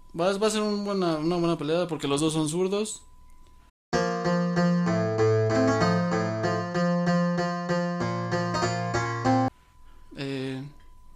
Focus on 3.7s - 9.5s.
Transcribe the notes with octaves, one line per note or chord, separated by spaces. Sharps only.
F3 A#3
F3
F3
A2
A2
A2 C4
C#4
F3 D#4
A2
F3
F3
F3
F3
F3
A#2
F3
D#4
A#2 F4
A#2 C#4
A#2 C4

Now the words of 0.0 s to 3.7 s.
va, va a ser un buena, una buena pelea porque los dos son zurdos.